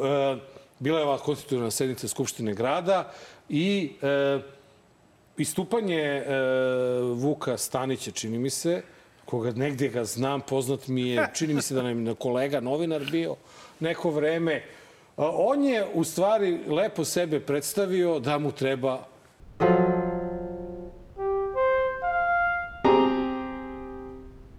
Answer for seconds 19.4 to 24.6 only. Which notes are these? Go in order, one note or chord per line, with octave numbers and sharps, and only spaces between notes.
F3 F#3 A4 D#5
G4
C5
F5
C4 G4 G#4 A#5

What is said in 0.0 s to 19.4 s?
E, bila je ova konstitutivna sednica Skupštine grada i e, istupanje e, Vuka Stanića, čini mi se, koga negdje ga znam, poznat mi je, čini mi se da nam je kolega novinar bio neko vreme. On je u stvari lepo sebe predstavio da mu treba